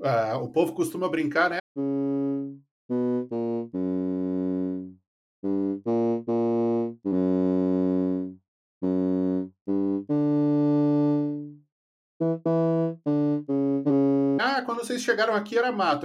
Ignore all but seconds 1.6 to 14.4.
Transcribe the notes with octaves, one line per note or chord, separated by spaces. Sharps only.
C#3
B2
A#2
F#2
G2
A#2
A#2
G2
F#2
F#2
G2
D3
E3
E3
D3
C#3
D3
C#3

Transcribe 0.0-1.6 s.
Ah, o povo costuma brincar, né?